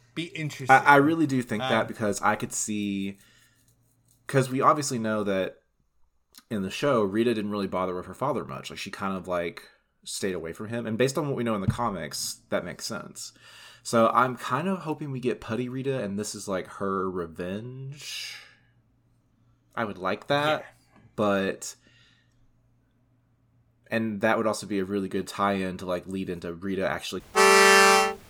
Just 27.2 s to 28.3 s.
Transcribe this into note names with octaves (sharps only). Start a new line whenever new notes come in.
G3 A3 G4